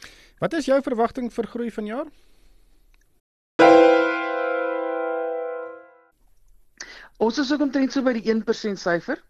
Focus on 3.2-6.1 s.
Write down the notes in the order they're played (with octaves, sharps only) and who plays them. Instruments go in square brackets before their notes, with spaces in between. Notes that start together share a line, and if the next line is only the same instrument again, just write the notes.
[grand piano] E4 B4 C5 F5 G5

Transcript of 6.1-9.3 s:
Ons is ook omtrent so by die 1% syfer.